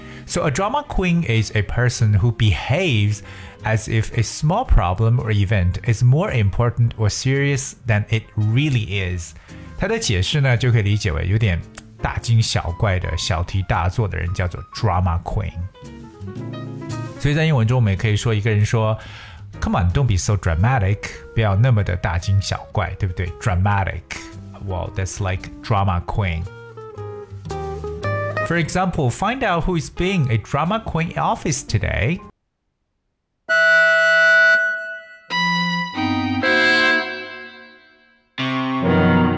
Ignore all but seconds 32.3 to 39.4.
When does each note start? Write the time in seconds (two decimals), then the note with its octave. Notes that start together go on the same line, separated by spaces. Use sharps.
33.49 E5 F#6
35.31 F3 B5
35.94 G2 B3 C4 D#4 G5
36.43 A#3 D#4 E4 F#4 C5 F#5
38.39 C3 C#6
38.82 F#2 B2 D#3 F3 B3 A#4 C#5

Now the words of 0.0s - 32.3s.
So a drama queen is a person who behaves as if a small problem or event is more important or serious than it really is。它的解释呢，就可以理解为有点 大惊小怪的、小题大做的人叫做 drama queen。所以在英文中，我们也可以说一个人说，Come on, don't be so dramatic，不要那么的大惊小怪，对不对？dramatic。well, that's like drama queen. For example, find out who is being a drama queen in office today.